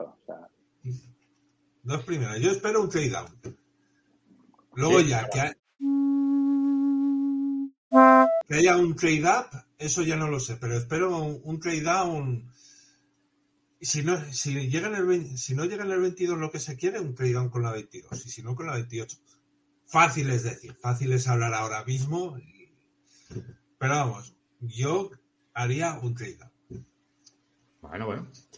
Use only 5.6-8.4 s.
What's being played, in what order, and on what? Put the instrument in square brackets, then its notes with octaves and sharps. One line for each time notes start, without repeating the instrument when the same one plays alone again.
[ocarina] C#4
[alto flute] C4 [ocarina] E5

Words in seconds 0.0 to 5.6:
O sea. Dos primeros. Yo espero un trade down. Luego sí, ya, claro.